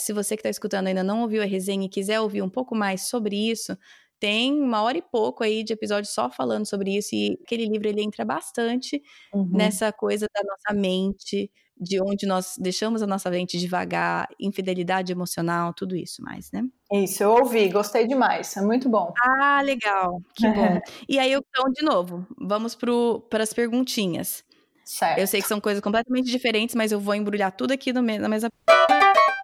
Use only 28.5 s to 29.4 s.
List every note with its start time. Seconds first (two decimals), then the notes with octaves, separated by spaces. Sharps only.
28.68 F#4 B4 D5 E5
28.89 D4 G5
29.00 G4 G5
29.15 D#5 E5 C#6
29.28 G5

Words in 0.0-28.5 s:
Se você que está escutando ainda não ouviu a resenha e quiser ouvir um pouco mais sobre isso, tem uma hora e pouco aí de episódio só falando sobre isso e aquele livro ele entra bastante uhum. nessa coisa da nossa mente, de onde nós deixamos a nossa mente devagar, infidelidade emocional, tudo isso mais, né? Isso, eu ouvi, gostei demais, é muito bom. Ah, legal, que bom. e aí, então, de novo, vamos para as perguntinhas. Certo. Eu sei que são coisas completamente diferentes, mas eu vou embrulhar tudo aqui na mesma